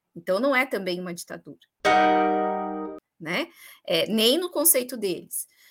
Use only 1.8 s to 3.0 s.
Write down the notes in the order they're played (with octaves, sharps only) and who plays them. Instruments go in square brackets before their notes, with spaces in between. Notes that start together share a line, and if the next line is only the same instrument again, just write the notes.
[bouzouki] G3 D#4 A#4 F#5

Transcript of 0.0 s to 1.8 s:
Então não é também uma ditadura,